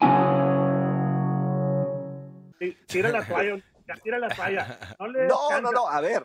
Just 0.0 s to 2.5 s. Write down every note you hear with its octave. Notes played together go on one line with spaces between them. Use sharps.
C#3 F#3 C#4 E4 G#5